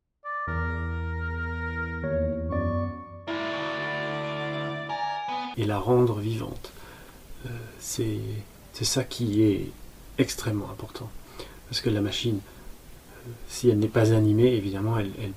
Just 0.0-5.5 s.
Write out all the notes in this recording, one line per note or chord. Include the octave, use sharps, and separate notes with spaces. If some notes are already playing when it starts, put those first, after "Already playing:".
D5
E2 A#4
D#2 C#5
F#2 B3 D5 C#6
G#3 A#3 E4 D5
D2
A#4 G#5
B3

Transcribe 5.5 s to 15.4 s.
et la rendre vivante. Euh, c'est ça qui est extrêmement important. Parce que la machine, euh, si elle n'est pas animée, évidemment, elle ne